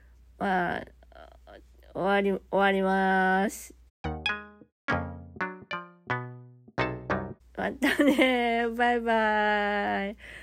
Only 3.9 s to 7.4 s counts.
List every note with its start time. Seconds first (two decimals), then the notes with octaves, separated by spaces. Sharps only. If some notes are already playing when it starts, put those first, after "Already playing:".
4.04 D#2 D#3 F#5
4.26 G#3 G#5
4.88 F2 C#3 A#3 C#4
5.41 F#3 D4
5.71 F3 D5
6.10 B2 B3
6.78 B1 C3 D#4 G#4 A4 A5
7.10 C2 F#2 F#3 G3 D#4